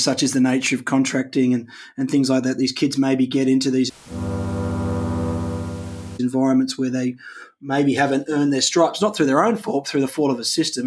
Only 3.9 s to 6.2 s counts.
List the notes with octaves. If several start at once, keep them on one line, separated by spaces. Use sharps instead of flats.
E2 G2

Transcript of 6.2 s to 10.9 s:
environments where they maybe haven't earned their stripes, not through their own fault, through the fault of a system.